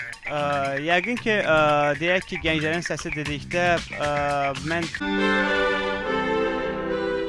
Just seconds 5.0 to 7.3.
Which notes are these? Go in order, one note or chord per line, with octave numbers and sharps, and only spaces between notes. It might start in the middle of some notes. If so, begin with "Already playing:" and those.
Already playing: G3 D4
A4 C5
B4 D5
E3 G3 C4 A4 C5
G4 B4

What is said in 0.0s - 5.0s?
Ə, yəqin ki, ə, deyək ki, gənclərin səsi dedikdə ə, mən